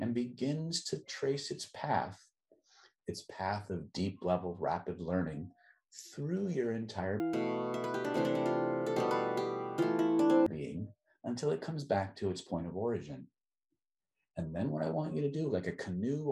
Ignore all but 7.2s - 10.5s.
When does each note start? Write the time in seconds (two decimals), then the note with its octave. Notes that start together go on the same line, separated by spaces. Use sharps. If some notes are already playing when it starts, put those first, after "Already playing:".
Already playing: E3 F5
7.33 B2 A3
7.74 E5
7.84 B4
7.94 G4
8.05 D4
8.14 C3 E3 A3 C4
8.25 D4
8.35 E4
8.46 F4
8.86 A4
8.96 B2 G3 B3 G4
9.11 B4
9.37 G4
9.78 E3 A3 F4
9.99 E4
10.19 D4
10.30 C4